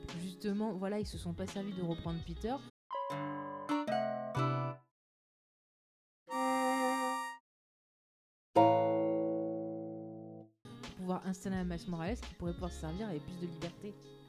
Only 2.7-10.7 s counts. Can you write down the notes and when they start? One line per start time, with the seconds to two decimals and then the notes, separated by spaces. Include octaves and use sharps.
2.91 C#5 B5 C6
3.10 G2 D3
3.69 D4 D5 A#5 C#6 E6
3.87 C3 A3 D#5 E5 F#5
4.35 C3 B3 D4 E4 D6
6.31 C4 A#5 D6
8.55 A2 E3 B4 C#5 F5 A#5